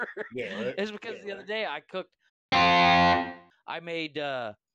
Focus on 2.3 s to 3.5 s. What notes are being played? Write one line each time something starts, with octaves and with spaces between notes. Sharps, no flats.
C4 F4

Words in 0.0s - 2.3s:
Yeah, right? It's because the other day I cooked,